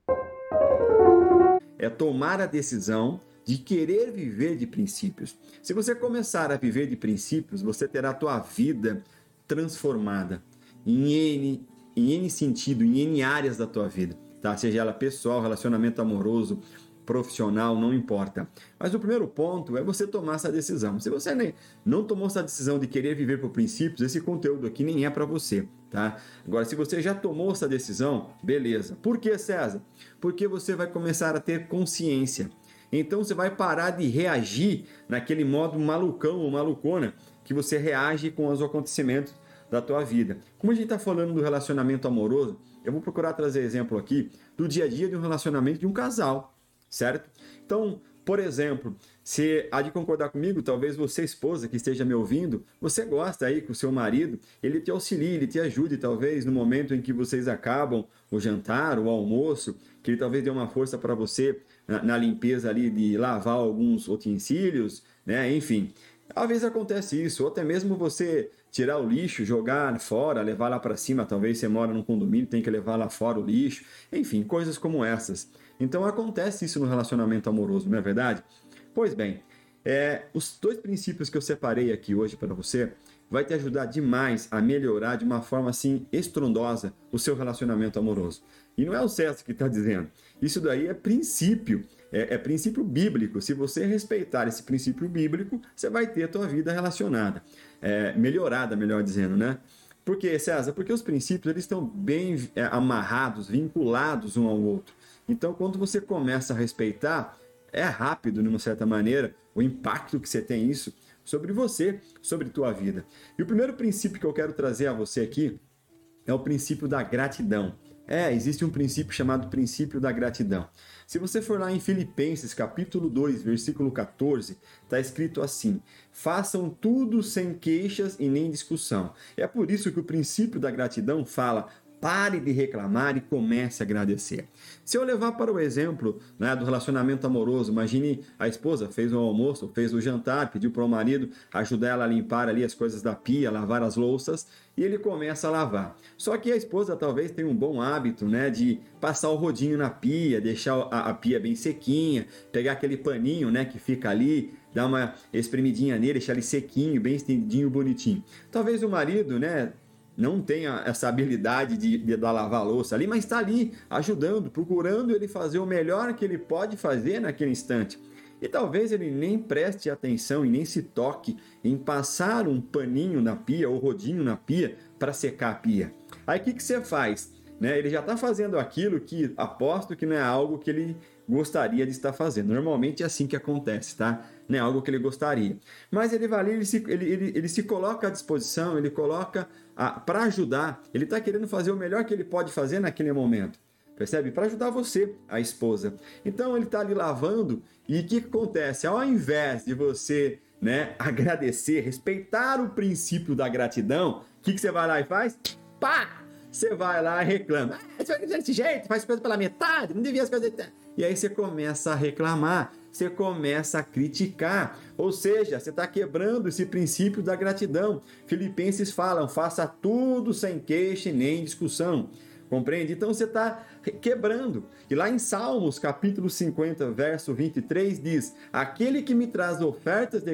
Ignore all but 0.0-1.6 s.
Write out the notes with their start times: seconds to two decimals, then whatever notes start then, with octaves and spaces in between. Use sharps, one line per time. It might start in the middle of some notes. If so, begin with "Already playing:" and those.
0.09 C5
0.52 D#5
0.61 C#5
0.70 C5
0.80 A#4
0.89 A4
0.99 F#4
1.05 F4
1.21 F#4
1.31 F4
1.40 F#4